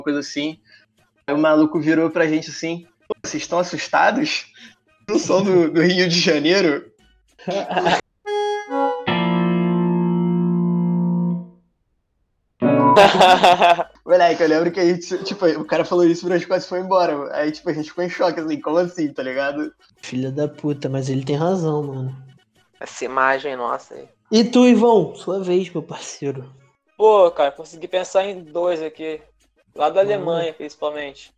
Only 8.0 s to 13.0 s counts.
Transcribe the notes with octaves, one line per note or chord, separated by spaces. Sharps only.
G#4
C#4 B4
F3 A#3 E4 F4 D5
B2 D3 C#4 D5 D#5
B5 C#6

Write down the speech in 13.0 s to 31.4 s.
Moleque, eu lembro que a gente, tipo, o cara falou isso gente quase foi embora. Aí, tipo, a gente ficou em choque, assim, como assim, tá ligado? Filha da puta, mas ele tem razão, mano. Essa imagem nossa aí. E tu, Ivão? Sua vez, meu parceiro. Pô, cara, consegui pensar em dois aqui. Lá da Alemanha, principalmente.